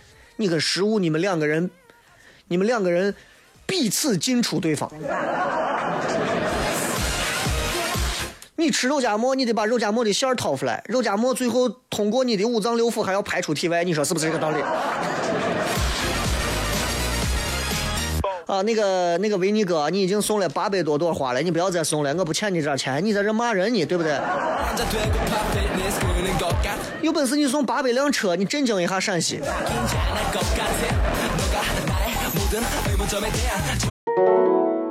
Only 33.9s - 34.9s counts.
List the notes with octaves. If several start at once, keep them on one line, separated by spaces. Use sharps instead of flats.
A#4
F#3
A3
B3
E4